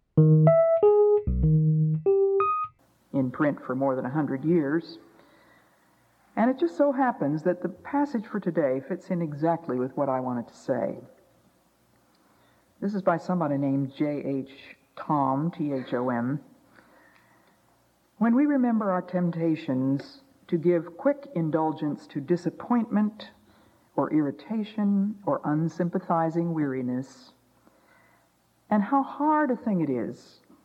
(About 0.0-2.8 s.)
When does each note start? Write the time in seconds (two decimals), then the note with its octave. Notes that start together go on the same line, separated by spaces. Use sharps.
0.18 D#3
0.47 E5
0.83 G#4
1.27 B1
1.43 D#3
2.06 G4
2.40 D#6